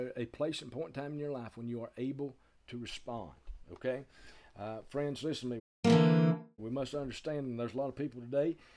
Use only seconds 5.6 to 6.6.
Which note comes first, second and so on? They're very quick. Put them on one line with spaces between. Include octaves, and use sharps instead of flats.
A#3 E4 E3 D3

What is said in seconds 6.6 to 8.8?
We must understand, and there's a lot of people today,